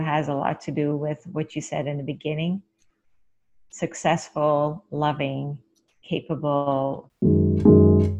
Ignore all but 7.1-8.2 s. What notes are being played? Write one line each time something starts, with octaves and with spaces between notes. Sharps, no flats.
F#2 D#3 G#3
F#2 D#3 G#3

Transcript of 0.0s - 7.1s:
has a lot to do with what you said in the beginning successful, loving, capable,